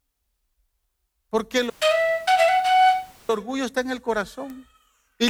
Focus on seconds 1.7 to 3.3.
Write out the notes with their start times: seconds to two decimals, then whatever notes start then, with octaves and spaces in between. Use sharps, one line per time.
1.82 D#5
1.91 E5
2.27 F#5
2.38 E5
2.48 F#5
2.64 F#5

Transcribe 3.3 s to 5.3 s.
orgullo está en el corazón. Y